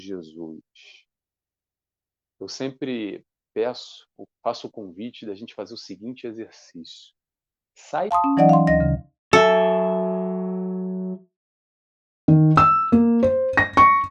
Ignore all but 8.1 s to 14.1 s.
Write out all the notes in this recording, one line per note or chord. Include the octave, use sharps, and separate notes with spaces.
F5 A5 C6 D#6
C#4
E3 F#3 D#4 D5 D#5 F#5
F5 C6
D2 D#5 A#6
C#3
F#3 A4 E5
D#3
E6
A#3
C5
A#6
C#6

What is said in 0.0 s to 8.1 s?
Jesus. Eu sempre peço, faço o convite da gente fazer o seguinte exercício. Sai